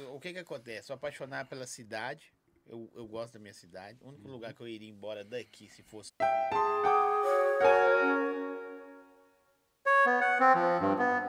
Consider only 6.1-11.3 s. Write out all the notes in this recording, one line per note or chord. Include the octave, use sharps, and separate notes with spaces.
E5 G5
G#4 A5 C6
F#5 G5 D6
F#4 C#5
F#4 A#4 F#5 G#5
C#4
C#5
B3
F#5
C4
F3
G2
B3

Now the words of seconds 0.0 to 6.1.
o que que acontece? Sou apaixonado pela cidade. Eu, eu gosto da minha cidade. O Uhum. único lugar que eu iria embora daqui, se fosse